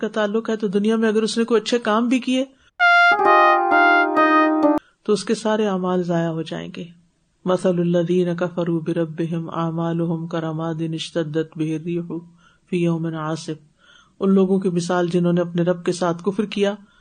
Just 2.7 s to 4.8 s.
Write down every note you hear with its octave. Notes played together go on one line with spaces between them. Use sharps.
F5
G#4
G4
F4 D#5
D#4 F5
D#4 D#5
D4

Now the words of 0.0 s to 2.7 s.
کا تعلق ہے تو دنیا میں اگر اس نے کوئی اچھے کام بھی کیے